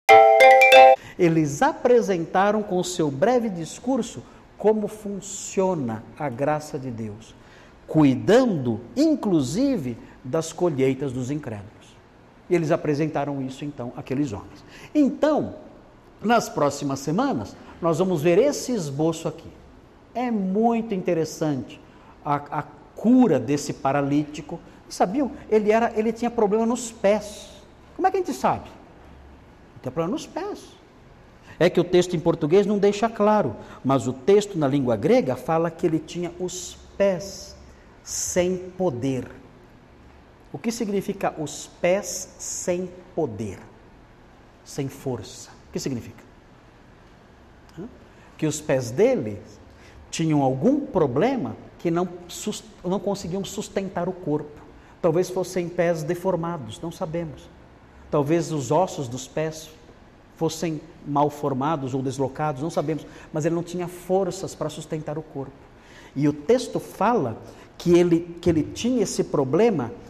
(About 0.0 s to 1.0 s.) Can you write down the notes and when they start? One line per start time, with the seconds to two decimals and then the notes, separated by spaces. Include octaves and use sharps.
0.09 A4 E5 G5 C7
0.40 C5 C7
0.44 G5
0.51 B6
0.61 D7
0.72 C5 E5 G5 E7